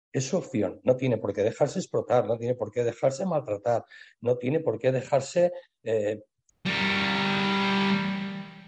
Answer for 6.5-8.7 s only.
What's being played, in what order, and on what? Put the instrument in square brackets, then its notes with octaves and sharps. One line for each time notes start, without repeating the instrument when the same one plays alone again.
[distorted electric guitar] G3 A#4